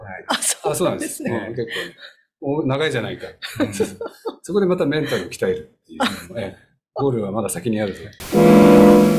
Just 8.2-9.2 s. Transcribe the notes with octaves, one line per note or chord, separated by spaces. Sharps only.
E3 G#3 A#3 C#4 D4 F4 B4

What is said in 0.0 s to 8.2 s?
はいあ、そあ、そううなんんですすね。うん結構ね、お長いじゃないか。そこでまたメンタルを鍛えるっていうのも、ええゴールはまだ先にあるぞ。